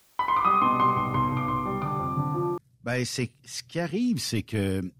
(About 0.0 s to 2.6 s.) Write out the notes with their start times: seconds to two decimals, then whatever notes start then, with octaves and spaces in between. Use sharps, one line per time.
0.19 B5
0.28 C6
0.36 D6
0.45 G3 D#6
0.62 B2 C6
0.80 G3 C6
0.96 B1 C6
1.14 B1 C6
1.31 B1
1.37 D6
1.48 B1 C6
1.65 G3
1.82 D3 D6
1.99 F2
2.17 D3
2.34 F3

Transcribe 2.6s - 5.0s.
Ben, c'est ce qui arrive, c'est que